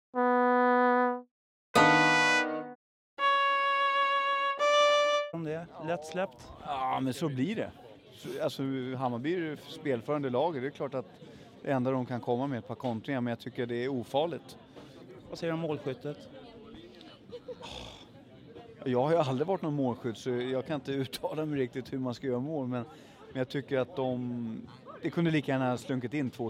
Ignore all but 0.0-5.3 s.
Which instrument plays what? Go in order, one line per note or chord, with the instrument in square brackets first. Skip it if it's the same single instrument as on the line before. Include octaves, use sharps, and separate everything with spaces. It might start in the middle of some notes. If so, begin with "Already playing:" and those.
[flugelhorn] B3
[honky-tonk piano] D#3 D4 D#4 [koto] B3 [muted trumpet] B4 [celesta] F5 A5
[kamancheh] C#5
D5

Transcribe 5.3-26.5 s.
om det? Lätt släppt? Ja men så blir det. Så, alltså Hammarby är det spelförande laget, det är klart att det enda de kan komma med är ett par kontringar men jag tycker det är ofarligt. Vad säger du om målskyttet? Jag har ju aldrig varit någon målskytt så jag kan inte uttala mig riktigt hur man ska göra mål men, men jag tycker att de... Det kunde lika gärna slunkit in två,